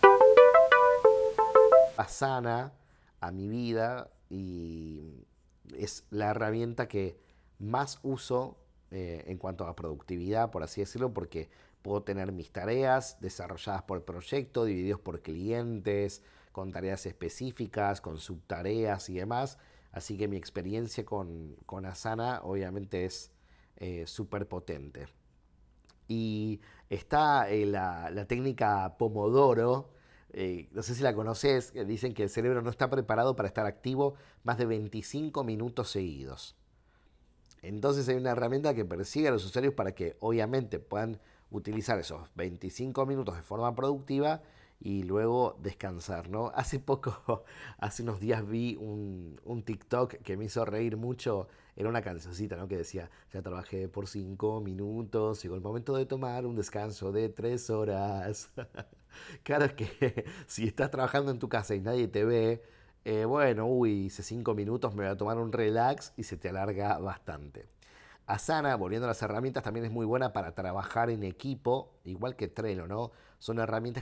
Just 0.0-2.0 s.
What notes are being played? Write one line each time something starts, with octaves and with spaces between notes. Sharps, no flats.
G4 B4
A4 C5
B4 D5
C5 E5
B4 D5
A4 C5
A4 C5
A4 C5
C5 E5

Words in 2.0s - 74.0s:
Asana a mi vida y es la herramienta que más uso eh, en cuanto a productividad, por así decirlo, porque puedo tener mis tareas desarrolladas por proyecto, divididos por clientes, con tareas específicas, con subtareas y demás. Así que mi experiencia con, Asana obviamente es eh, súper potente. Y está eh, la, técnica Pomodoro, eh, no sé si la conoces, dicen que el cerebro no está preparado para estar activo más de 25 minutos seguidos. Entonces hay una herramienta que persigue a los usuarios para que obviamente puedan utilizar esos 25 minutos de forma productiva y luego descansar, ¿no? Hace poco, hace unos días vi un, un, TikTok que me hizo reír mucho, era una cancioncita, ¿no? Que decía, ya trabajé por cinco minutos, llegó el momento de tomar un descanso de tres horas. claro, que si estás trabajando en tu casa y nadie te ve, eh, bueno, uy, hice cinco minutos, me voy a tomar un relax y se te alarga bastante. Asana, volviendo a las herramientas, también es muy buena para trabajar en equipo, igual que Trello, ¿no? Son herramientas